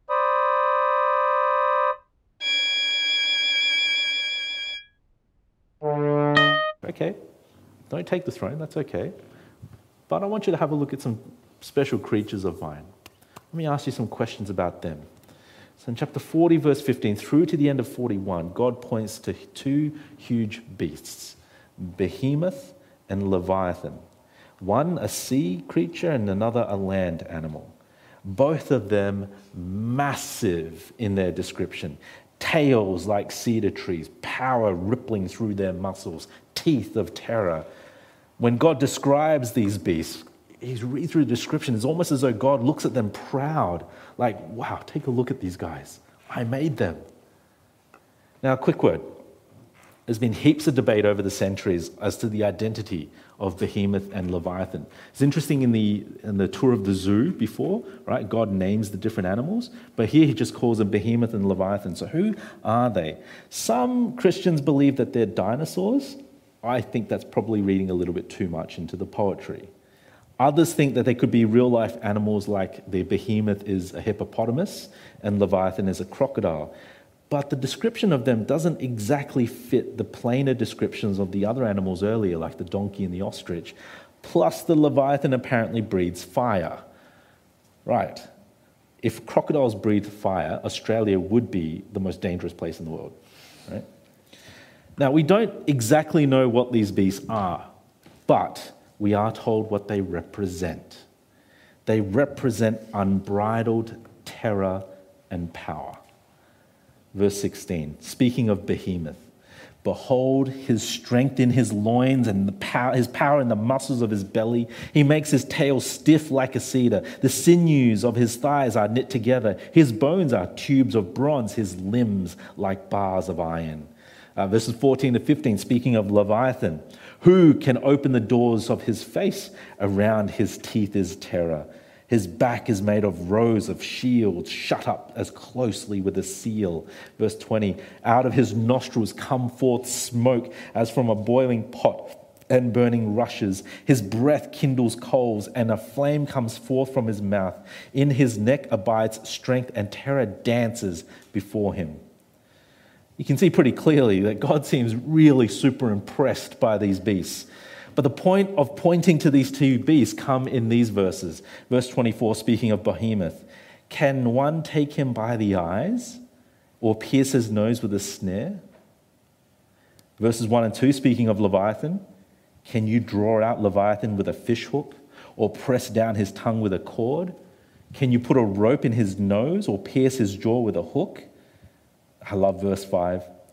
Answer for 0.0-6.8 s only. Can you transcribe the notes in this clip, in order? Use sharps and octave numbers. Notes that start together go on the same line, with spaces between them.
C5 D5 B5 D#6
G#6 D7
D3
D#5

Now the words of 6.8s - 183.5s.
Okay, don't take the throne, that's okay. But I want you to have a look at some special creatures of mine. Let me ask you some questions about them. So, in chapter 40, verse 15, through to the end of 41, God points to two huge beasts Behemoth and Leviathan. One a sea creature and another a land animal. Both of them massive in their description. Tails like cedar trees, power rippling through their muscles, teeth of terror. When God describes these beasts, he's read through the description. It's almost as though God looks at them proud, like, wow, take a look at these guys. I made them. Now, a quick word. There's been heaps of debate over the centuries as to the identity of Behemoth and Leviathan. It's interesting in the, in the tour of the zoo before, right? God names the different animals, but here he just calls them Behemoth and Leviathan. So who are they? Some Christians believe that they're dinosaurs. I think that's probably reading a little bit too much into the poetry. Others think that they could be real life animals like the behemoth is a hippopotamus and Leviathan is a crocodile. But the description of them doesn't exactly fit the plainer descriptions of the other animals earlier, like the donkey and the ostrich. Plus, the Leviathan apparently breathes fire. Right. If crocodiles breathe fire, Australia would be the most dangerous place in the world. Right? Now, we don't exactly know what these beasts are, but we are told what they represent. They represent unbridled terror and power. Verse 16, speaking of Behemoth, behold his strength in his loins and the power, his power in the muscles of his belly. He makes his tail stiff like a cedar. The sinews of his thighs are knit together. His bones are tubes of bronze, his limbs like bars of iron. Uh, verses 14 to 15, speaking of Leviathan, who can open the doors of his face? Around his teeth is terror. His back is made of rows of shields, shut up as closely with a seal. Verse 20 Out of his nostrils come forth smoke as from a boiling pot and burning rushes. His breath kindles coals, and a flame comes forth from his mouth. In his neck abides strength, and terror dances before him you can see pretty clearly that God seems really super impressed by these beasts. But the point of pointing to these two beasts come in these verses. Verse 24, speaking of Behemoth, can one take him by the eyes or pierce his nose with a snare? Verses 1 and 2, speaking of Leviathan, can you draw out Leviathan with a fishhook or press down his tongue with a cord? Can you put a rope in his nose or pierce his jaw with a hook? I love verse 5.